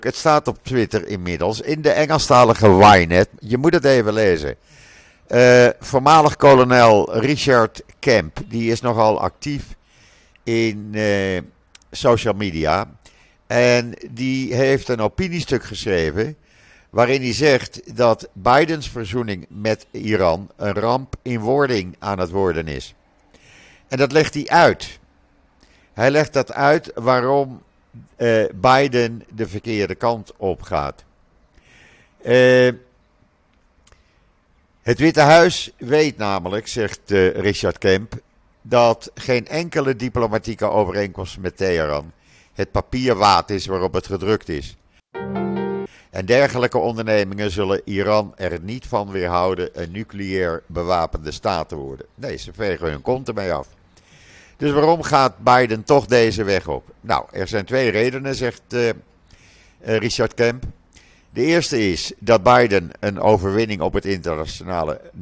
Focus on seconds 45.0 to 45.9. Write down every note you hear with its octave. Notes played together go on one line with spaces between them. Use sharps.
F2 C3 G3 G4 A#4
F4 A4
G4 A#4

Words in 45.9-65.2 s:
En dergelijke ondernemingen zullen Iran er niet van weerhouden een nucleair bewapende staat te worden. Nee, ze vegen hun kont ermee af. Dus waarom gaat Biden toch deze weg op? Nou, er zijn twee redenen, zegt uh, Richard Kemp. De eerste is dat Biden een overwinning op het internationale